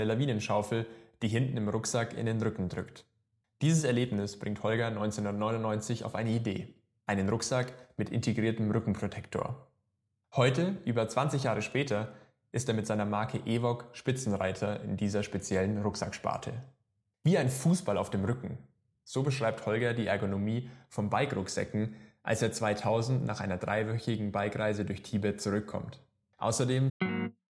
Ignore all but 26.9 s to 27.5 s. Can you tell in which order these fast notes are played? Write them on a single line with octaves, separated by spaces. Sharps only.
F#3 G#2 A#3